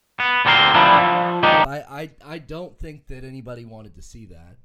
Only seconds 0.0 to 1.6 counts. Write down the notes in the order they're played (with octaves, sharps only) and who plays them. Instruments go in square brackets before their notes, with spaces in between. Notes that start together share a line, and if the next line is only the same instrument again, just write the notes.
[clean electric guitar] B3
D2 D3 C4 A4 A#4 C6
F3 G3 B3 D4 E4
F3
D#3 G#3 D4 D#4 G4